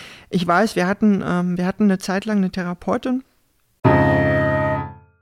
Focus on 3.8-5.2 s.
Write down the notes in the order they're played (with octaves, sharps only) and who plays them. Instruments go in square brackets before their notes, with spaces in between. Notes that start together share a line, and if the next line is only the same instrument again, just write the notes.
[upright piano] F2 G#2 C#3 [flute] D#5